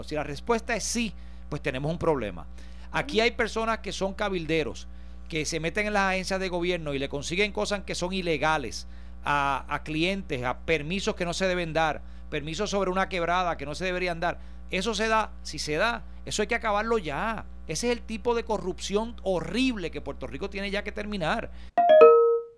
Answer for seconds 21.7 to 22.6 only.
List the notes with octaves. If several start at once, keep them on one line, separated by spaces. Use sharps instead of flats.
F5
D#5
A#4